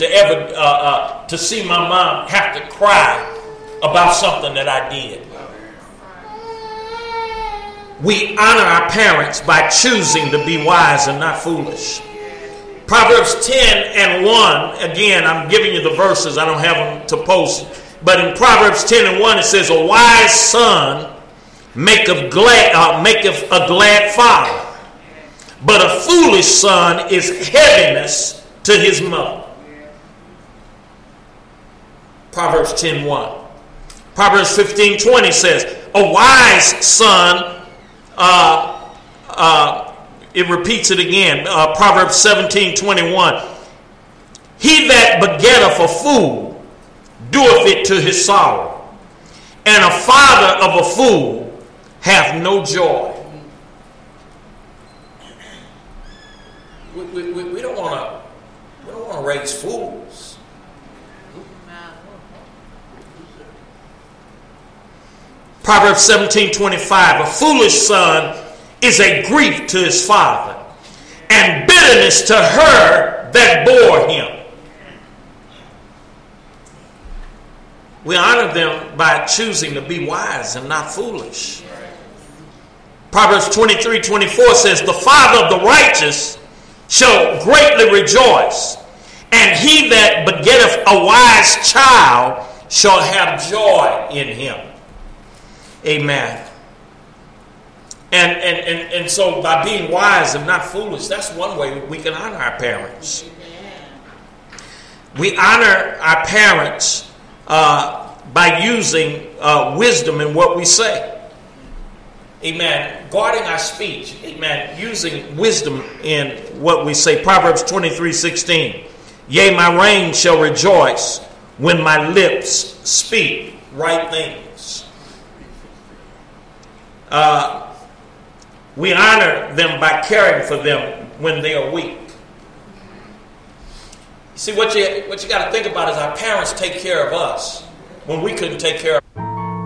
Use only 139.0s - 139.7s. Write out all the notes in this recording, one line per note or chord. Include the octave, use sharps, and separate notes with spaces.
A2 F3 A#3 E4 G5 A#5
A5 C#6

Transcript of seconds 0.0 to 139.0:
to ever uh, uh, to see my mom have to cry about something that I did. We honor our parents by choosing to be wise and not foolish. Proverbs 10 and 1, again, I'm giving you the verses, I don't have them to post, but in Proverbs 10 and 1, it says, A wise son maketh glad, uh, a glad father, but a foolish son is heaviness to his mother. Proverbs 10:1. Proverbs 15:20 says, "A wise son." Uh, uh, it repeats it again. Uh, Proverbs 17:21. He that begetteth a fool doeth it to his sorrow, and a father of a fool hath no joy. We, we, we don't want to raise fools. Proverbs 17 25. A foolish son is a grief to his father, and bitterness to her that bore him. We honor them by choosing to be wise and not foolish. Proverbs 23 24 says, The father of the righteous shall greatly rejoice, and he that begetteth a wise child shall have joy in him. Amen. And, and, and, and so, by being wise and not foolish, that's one way we can honor our parents. We honor our parents uh, by using uh, wisdom in what we say. Amen. Guarding our speech. Amen. Using wisdom in what we say. Proverbs 23 16. Yea, my reign shall rejoice when my lips speak right things. Uh, we honor them by caring for them when they are weak. See, what you, what you got to think about is our parents take care of us when we couldn't take care